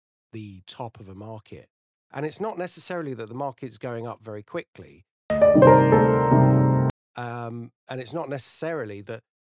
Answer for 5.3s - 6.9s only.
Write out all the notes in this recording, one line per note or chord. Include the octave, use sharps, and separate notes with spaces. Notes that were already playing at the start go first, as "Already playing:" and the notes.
Already playing: D2 D#5
D5
C3 D#3 G3
C5
A#4
D2 A4
C3 D#3 G3